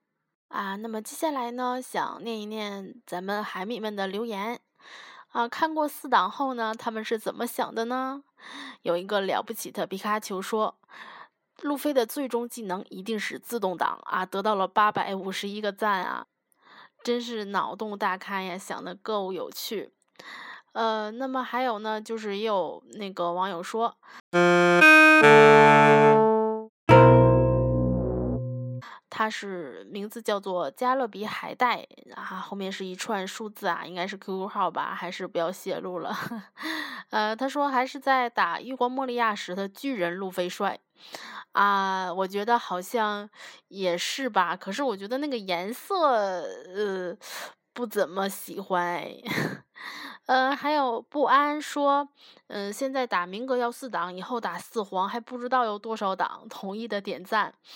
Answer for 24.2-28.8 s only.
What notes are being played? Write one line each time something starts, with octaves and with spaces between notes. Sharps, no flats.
F3
D#4
D3 A3
B1 B2 E4 A#4 C5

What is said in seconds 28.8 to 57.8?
他是名字叫做加勒比海带 啊，后面是一串数字啊，应该是 QQ 号吧，还是不要泄露了。呃，他说还是在打月光莫利亚时的巨人路飞帅啊，我觉得好像也是吧，可是我觉得那个颜色，呃。不怎么喜欢哎。呃，还有不安说，嗯，现在打民革要四党，以后打四黄，还不知道有多少党同意的点赞，